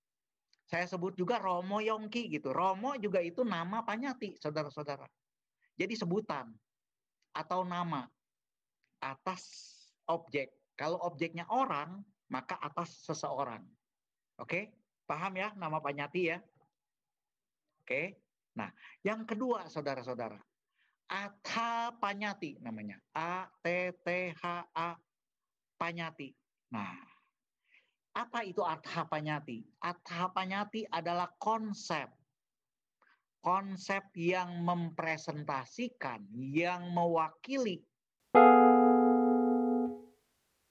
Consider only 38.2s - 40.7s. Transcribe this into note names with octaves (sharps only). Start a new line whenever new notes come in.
B3 G#4 A4 F5